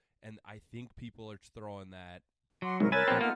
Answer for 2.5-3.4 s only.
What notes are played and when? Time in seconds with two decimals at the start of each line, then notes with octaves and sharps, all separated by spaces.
2.62 F#3 F#5 C6 D6
2.80 C2 G#2 A#4 C#6
2.92 A#4 C#5 G#5 B5 E6 F#6 A6
3.08 A#1 B3 C4 F4 A4
3.21 A#3 D#4 F#5 F6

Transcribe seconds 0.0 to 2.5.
And I think people are throwing that